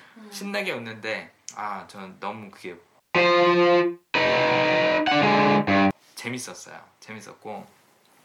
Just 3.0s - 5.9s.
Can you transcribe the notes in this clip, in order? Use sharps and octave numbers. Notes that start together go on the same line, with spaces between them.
F3 C5
D#4 B4
D4 F#5
D3 G#3
G2